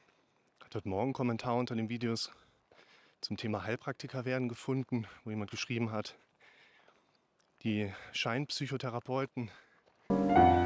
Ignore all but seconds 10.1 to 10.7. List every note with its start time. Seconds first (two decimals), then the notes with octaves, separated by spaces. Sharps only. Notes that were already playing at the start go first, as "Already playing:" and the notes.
Already playing: D3 G3 A#3 C#4
10.29 F5
10.36 F2 F#5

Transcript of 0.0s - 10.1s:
Heute Morgen Kommentar unter den Videos zum Thema Heilpraktiker werden gefunden, wo jemand geschrieben hat, die Scheinpsychotherapeuten